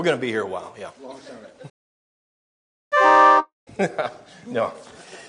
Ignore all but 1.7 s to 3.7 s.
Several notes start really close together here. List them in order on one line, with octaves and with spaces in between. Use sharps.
D5 C5 G4 D#4